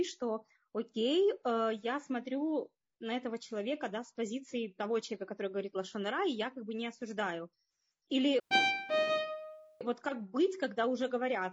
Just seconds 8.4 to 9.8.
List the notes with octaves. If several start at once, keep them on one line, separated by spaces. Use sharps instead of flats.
G5
D#5